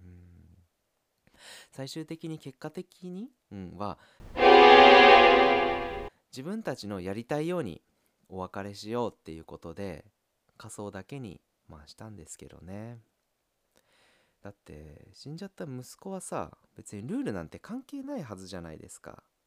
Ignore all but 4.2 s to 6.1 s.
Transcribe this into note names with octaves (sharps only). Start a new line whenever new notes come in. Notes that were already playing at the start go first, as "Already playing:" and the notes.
B3 C4 F4 G4 G#4 C#5